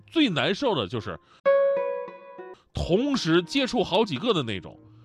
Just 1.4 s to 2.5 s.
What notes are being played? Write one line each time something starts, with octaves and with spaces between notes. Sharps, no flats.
B4 C#5
B4
B4
F#4